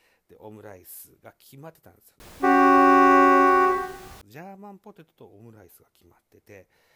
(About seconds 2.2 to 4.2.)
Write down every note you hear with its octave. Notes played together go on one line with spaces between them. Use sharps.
C#4 F#4 G4